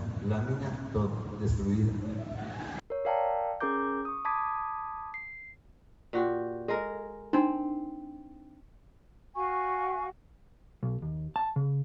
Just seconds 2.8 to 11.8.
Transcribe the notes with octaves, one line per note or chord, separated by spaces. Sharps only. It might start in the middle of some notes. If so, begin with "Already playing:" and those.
A#4 C#5
A#4 D5 F5 G5 A5 A#5
C#4 G#4 A#4 A#5 D6 G6
C#6 D#6
A5 B5 D6 D#6 G#6 B6
C7
A#2 F#4 G4
G#3 A4 A#4
C4 D4 D#4
F#4 F5 G#5 C#6
B1
D#2
A5
C#3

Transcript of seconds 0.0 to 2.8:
lámina toda destruida.